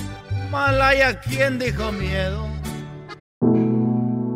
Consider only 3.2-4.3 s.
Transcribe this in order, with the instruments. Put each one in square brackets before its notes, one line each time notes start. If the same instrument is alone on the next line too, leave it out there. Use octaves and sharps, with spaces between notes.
[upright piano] B2 A3 E4